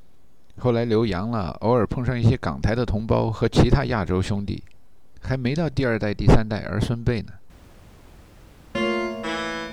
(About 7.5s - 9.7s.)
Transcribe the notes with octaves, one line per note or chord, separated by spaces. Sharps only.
A3 A#3 F4 C#5
E3